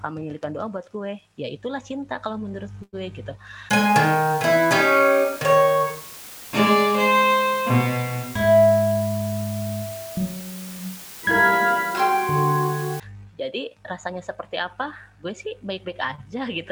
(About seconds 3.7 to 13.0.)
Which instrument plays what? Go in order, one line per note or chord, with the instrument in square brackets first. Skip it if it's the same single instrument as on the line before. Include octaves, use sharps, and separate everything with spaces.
[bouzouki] G#3 G#5
D#3
E3 E4
C#4 D#4 G4
D#3 C#5
[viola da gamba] G#3 D5
C5
B2
[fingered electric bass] G#2 [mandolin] E4
[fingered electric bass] F#3
[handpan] G3 E4 A#4 [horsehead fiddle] F5 B5 [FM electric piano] G#6
[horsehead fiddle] F#4 [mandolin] G5 C6 F6
[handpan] D3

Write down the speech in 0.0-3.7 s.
akan menyelipkan doa buat gue. Ya itulah cinta kalau menurut gue gitu.